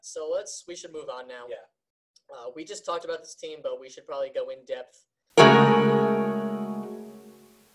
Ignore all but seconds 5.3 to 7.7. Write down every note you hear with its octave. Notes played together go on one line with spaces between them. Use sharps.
C#3 G#3 A3 F#4 G#4 A#4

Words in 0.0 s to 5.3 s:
So let's. We should move on now. Yeah. Uh, we just talked about this team, but we should probably go in depth